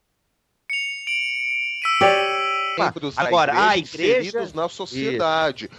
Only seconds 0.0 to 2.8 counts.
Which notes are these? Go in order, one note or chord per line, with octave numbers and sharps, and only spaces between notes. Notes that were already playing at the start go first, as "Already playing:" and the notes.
C#7 F7
D7 F#7
E6 B6 D#7
G4 C#5 D5 F#7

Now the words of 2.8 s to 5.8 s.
Membros da Agora, igreja, a igreja- na sociedade.